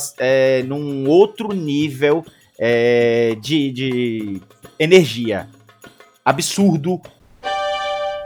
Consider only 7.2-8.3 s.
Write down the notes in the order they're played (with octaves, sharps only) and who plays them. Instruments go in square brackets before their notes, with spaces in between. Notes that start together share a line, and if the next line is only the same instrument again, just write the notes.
[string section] D5 G5